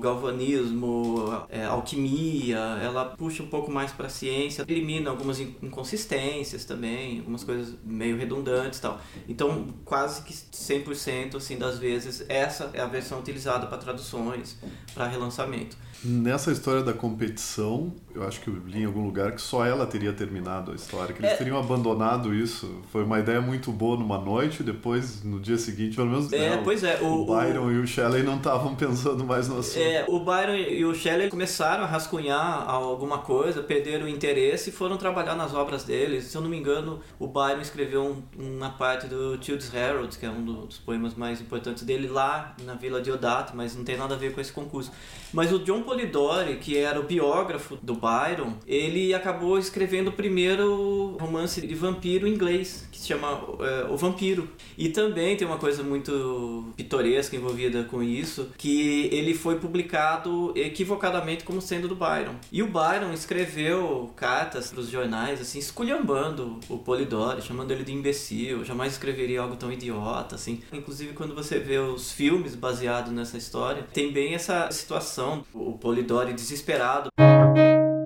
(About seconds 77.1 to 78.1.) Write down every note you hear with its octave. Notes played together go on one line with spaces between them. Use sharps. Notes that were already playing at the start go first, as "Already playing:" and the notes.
C#3 D#4
D#4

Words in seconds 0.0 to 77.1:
o galvanismo, a alquimia ela puxa um pouco mais para a ciência, elimina algumas inconsistências também, algumas coisas meio redundantes e tal. Então, quase que 100% assim das vezes essa é a versão utilizada para traduções, para relançamento. Nessa história da competição, eu acho que eu li em algum lugar que só ela teria terminado a história, que eles é... teriam abandonado isso. Foi uma ideia muito boa numa noite, depois no dia seguinte, pelo menos. É, pois é. O, o Byron o... e o Shelley não estavam pensando mais no assunto. É, o Byron e o Shelley começaram a rascunhar alguma coisa, perderam o interesse e foram trabalhar nas obras deles. Se eu não me engano, o Byron escreveu um, uma parte do Child's Herald, que é um dos poemas mais importantes dele, lá na Vila de Odate, mas não tem nada a ver com esse concurso. Mas o John Polidori, que era o biógrafo do Byron, ele acabou escrevendo o primeiro romance de vampiro em inglês, que se chama é, O Vampiro. E também tem uma coisa muito pitoresca envolvida com isso, que ele foi publicado equivocadamente como sendo do Byron. E o Byron escreveu cartas para os jornais, assim, esculhambando o Polidori, chamando ele de imbecil, jamais escreveria algo tão idiota, assim. Inclusive, quando você vê os filmes baseados nessa história, tem bem essa situação. O Polidori desesperado